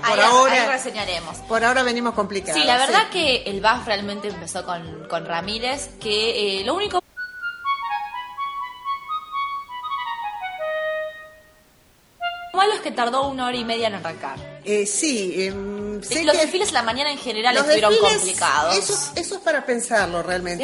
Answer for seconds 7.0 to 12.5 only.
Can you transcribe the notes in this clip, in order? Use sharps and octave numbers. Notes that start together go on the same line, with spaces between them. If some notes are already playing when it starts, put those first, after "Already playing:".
F#6
F6
C#6
A#5
G#5
B5
C#6
B5
C#6
D#6
C#6
B5
D#6
C#6
B5
A#5
G#5
F#5
D#5
F5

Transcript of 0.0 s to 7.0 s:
Por Ahí, ahora, ahí reseñaremos. por ahora venimos complicados. Sí, la verdad que el BAF realmente empezó con, con Ramírez, que eh, lo único